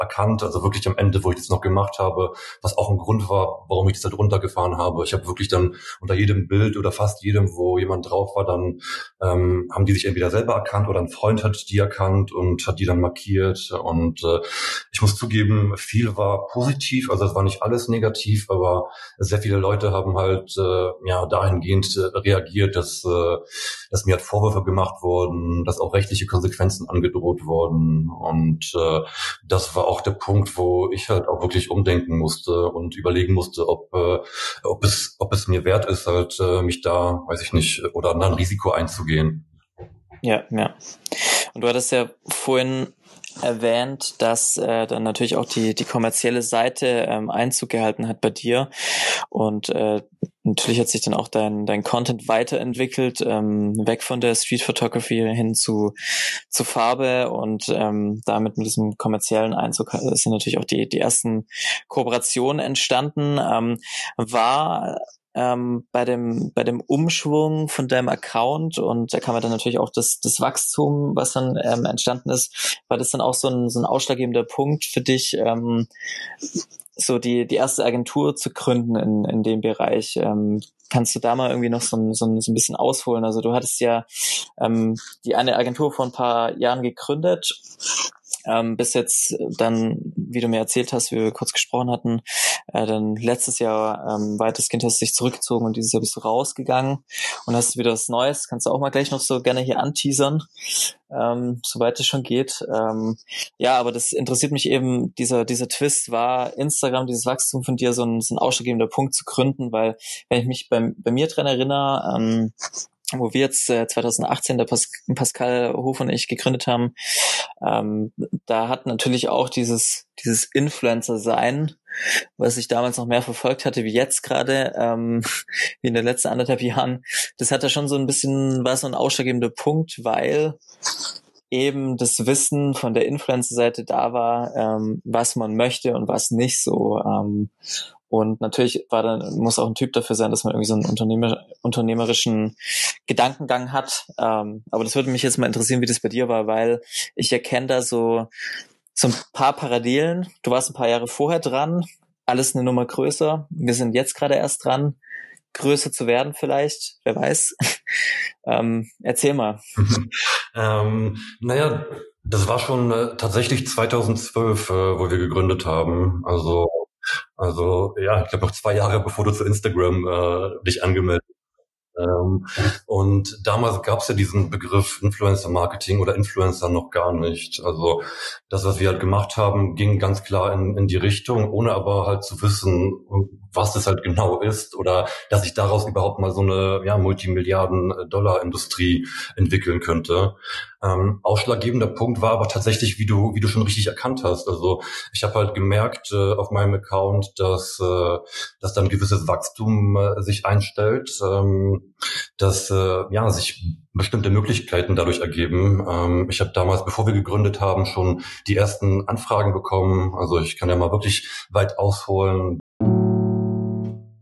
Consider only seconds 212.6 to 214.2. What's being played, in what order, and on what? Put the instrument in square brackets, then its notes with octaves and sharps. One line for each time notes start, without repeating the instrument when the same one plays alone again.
[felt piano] A2 F#3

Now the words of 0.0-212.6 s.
erkannt, also wirklich am Ende, wo ich das noch gemacht habe, was auch ein Grund war, warum ich das halt runtergefahren habe. Ich habe wirklich dann unter jedem Bild oder fast jedem, wo jemand drauf war, dann ähm, haben die sich entweder selber erkannt oder ein Freund hat die erkannt und hat die dann markiert. Und äh, ich muss zugeben, viel war positiv, also es war nicht alles negativ, aber sehr viele Leute haben halt äh, äh, ja dahingehend äh, reagiert, dass, äh, dass mir halt Vorwürfe gemacht wurden, dass auch rechtliche Konsequenzen angedroht wurden. Und äh, das war auch der Punkt, wo ich halt auch wirklich umdenken musste und überlegen musste, ob, äh, ob, es, ob es mir wert ist, halt äh, mich da, weiß ich nicht, oder ein Risiko einzugehen. Ja, ja. Und du hattest ja vorhin erwähnt, dass äh, dann natürlich auch die, die kommerzielle Seite ähm, Einzug gehalten hat bei dir. Und äh, natürlich hat sich dann auch dein, dein Content weiterentwickelt, ähm, weg von der Street Photography hin zu, zu Farbe und ähm, damit mit diesem kommerziellen Einzug sind natürlich auch die, die ersten Kooperationen entstanden. Ähm, war ähm, bei dem bei dem Umschwung von deinem Account und da kann man dann natürlich auch das das Wachstum, was dann ähm, entstanden ist, war das dann auch so ein so ein ausschlaggebender Punkt für dich, ähm, so die die erste Agentur zu gründen in in dem Bereich. Ähm, kannst du da mal irgendwie noch so, so, so ein bisschen ausholen? Also du hattest ja ähm, die eine Agentur vor ein paar Jahren gegründet ähm, bis jetzt dann, wie du mir erzählt hast, wie wir kurz gesprochen hatten, äh, dann letztes Jahr ähm, weitestgehend hast du dich zurückgezogen und dieses Jahr bist du rausgegangen und hast wieder was Neues. Kannst du auch mal gleich noch so gerne hier anteasern, ähm, soweit es schon geht. Ähm, ja, aber das interessiert mich eben, dieser, dieser Twist war Instagram, dieses Wachstum von dir so ein, so ein ausschlaggebender Punkt zu gründen, weil wenn ich mich bei, bei mir dran erinnere, ähm, wo wir jetzt äh, 2018 der Pas Pascal Hof und ich gegründet haben, ähm, da hat natürlich auch dieses dieses Influencer sein, was ich damals noch mehr verfolgt hatte wie jetzt gerade, ähm, wie in den letzten anderthalb Jahren, das hat da schon so ein bisschen war so ein ausschlaggebender Punkt, weil eben das Wissen von der Influencer-Seite da war, ähm, was man möchte und was nicht so. Ähm, und natürlich war dann, muss auch ein Typ dafür sein, dass man irgendwie so einen Unternehmer, unternehmerischen Gedankengang hat. Ähm, aber das würde mich jetzt mal interessieren, wie das bei dir war, weil ich erkenne da so, so ein paar Parallelen. Du warst ein paar Jahre vorher dran, alles eine Nummer größer. Wir sind jetzt gerade erst dran, größer zu werden vielleicht, wer weiß. ähm, erzähl mal. ähm, naja, das war schon äh, tatsächlich 2012, äh, wo wir gegründet haben. Also also ja, ich glaube noch zwei Jahre bevor du zu Instagram äh, dich angemeldet ähm, und damals gab es ja diesen Begriff Influencer Marketing oder Influencer noch gar nicht. Also das, was wir halt gemacht haben, ging ganz klar in, in die Richtung, ohne aber halt zu wissen, was das halt genau ist oder dass sich daraus überhaupt mal so eine ja, Multimilliarden-Dollar-Industrie entwickeln könnte. Ähm, ausschlaggebender Punkt war aber tatsächlich, wie du, wie du schon richtig erkannt hast. Also ich habe halt gemerkt äh, auf meinem Account, dass, äh, dass dann gewisses Wachstum äh, sich einstellt, ähm, dass äh, ja sich bestimmte Möglichkeiten dadurch ergeben. Ähm, ich habe damals, bevor wir gegründet haben, schon die ersten Anfragen bekommen. Also ich kann ja mal wirklich weit ausholen.